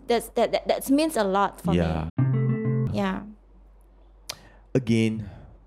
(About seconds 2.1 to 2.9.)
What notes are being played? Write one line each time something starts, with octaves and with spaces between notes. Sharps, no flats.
C3
A3
A3
C3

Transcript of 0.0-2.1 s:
that's that that, that means a lot for Yeah.